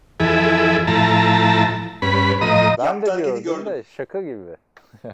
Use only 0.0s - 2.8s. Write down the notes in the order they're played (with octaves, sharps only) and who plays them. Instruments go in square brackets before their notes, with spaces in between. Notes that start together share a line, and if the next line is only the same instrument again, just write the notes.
[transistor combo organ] F2 E3 E4 G#4 A4
A2 F3 E4 A5 A#5
G2 C#4 B4 B5
A2 F3 D#5 A#5 D#6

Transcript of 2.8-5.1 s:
Ben Yaptığı de gördüm gördüm. de şaka gibi.